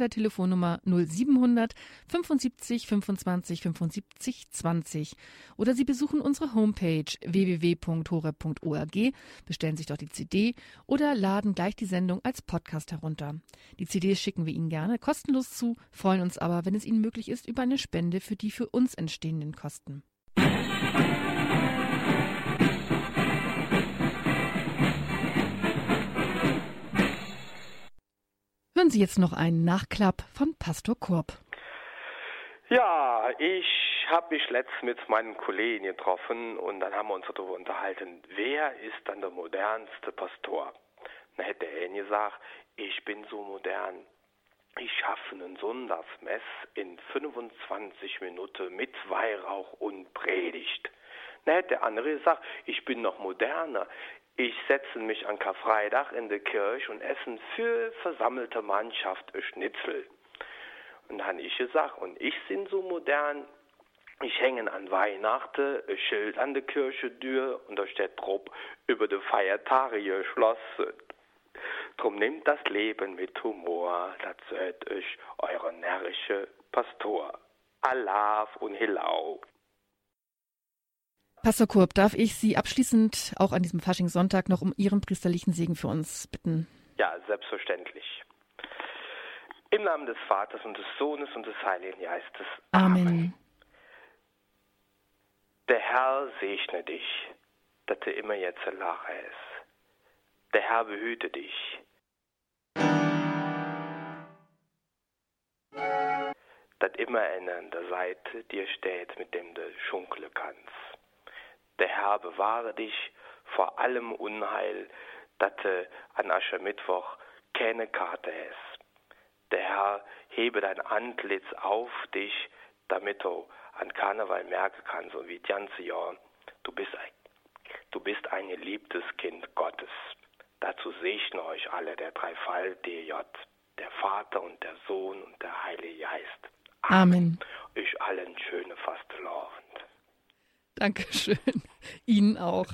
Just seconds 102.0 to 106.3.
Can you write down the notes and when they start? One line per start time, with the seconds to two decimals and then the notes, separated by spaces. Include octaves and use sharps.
102.76 D#3 E3 G3 B3 D4
105.73 C#4 A4 F#5